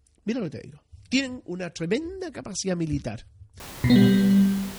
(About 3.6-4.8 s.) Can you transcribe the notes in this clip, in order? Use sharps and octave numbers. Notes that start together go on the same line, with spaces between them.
B2
B3
G3